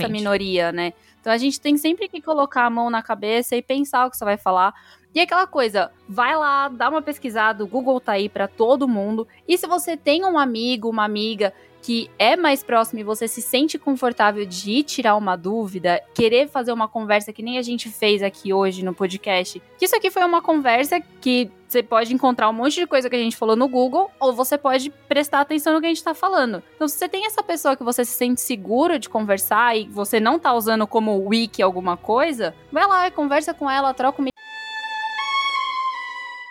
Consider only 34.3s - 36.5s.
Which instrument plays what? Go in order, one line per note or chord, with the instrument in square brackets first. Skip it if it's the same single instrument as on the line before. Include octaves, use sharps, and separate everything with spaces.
[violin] A5
C#6
C6
B5